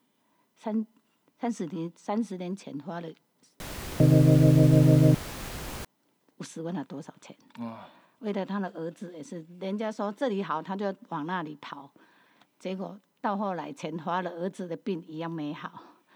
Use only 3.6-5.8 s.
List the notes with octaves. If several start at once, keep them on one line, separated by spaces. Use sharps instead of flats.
C3 D#3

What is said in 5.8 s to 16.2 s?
五十万了多少钱？哇，为了他的儿子也是，人家说这里好，他就往那里跑，结果到后来钱花了，儿子的病一样没好。